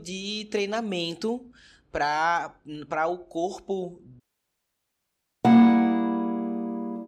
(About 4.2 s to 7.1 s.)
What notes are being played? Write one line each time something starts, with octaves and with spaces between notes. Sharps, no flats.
G3 A#3 E4 G#4 F#5